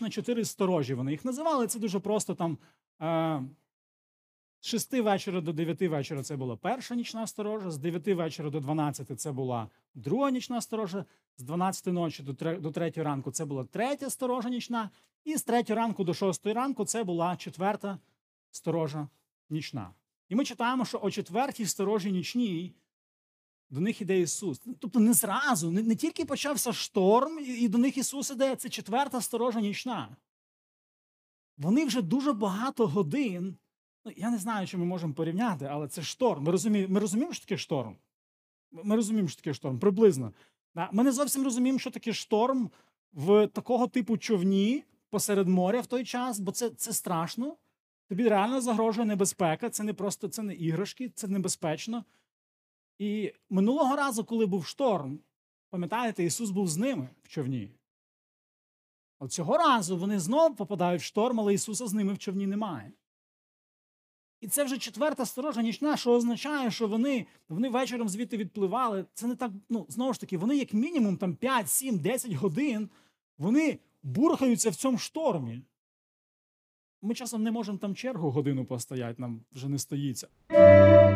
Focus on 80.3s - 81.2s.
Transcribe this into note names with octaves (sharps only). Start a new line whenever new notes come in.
G2 E4 D5